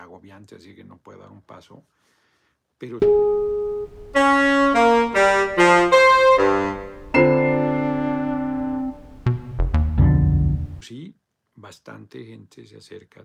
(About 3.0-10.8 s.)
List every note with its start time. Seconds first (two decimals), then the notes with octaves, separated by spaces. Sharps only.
3.02 G#4
4.16 C#4
4.75 A#3
5.15 G3
5.58 F3
5.92 C5
6.38 G2
7.14 D3 C4 D4 F4 C5 A#5 C7 E7
9.26 B2
9.59 F1
9.74 D#2
9.98 B1 F2 D3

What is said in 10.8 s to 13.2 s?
sí bastante gente se acerca a